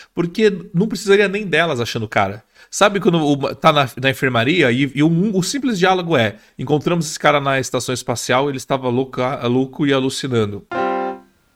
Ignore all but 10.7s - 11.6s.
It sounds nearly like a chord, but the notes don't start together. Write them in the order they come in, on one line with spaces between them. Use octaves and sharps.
F4 C4 G3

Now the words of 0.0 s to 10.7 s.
porque não precisaria nem delas achando cara. Sabe quando tá na, na enfermaria e, e o, o, simples diálogo é: encontramos esse cara na estação espacial, ele estava louco, louco e alucinando.